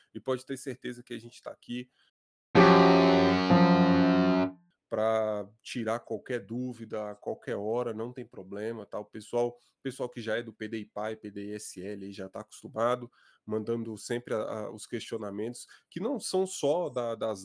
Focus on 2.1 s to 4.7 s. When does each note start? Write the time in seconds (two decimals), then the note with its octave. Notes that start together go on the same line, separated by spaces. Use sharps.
2.55 F#2 F3 F#3 G4
3.50 F3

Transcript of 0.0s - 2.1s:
e pode ter certeza que a gente está aqui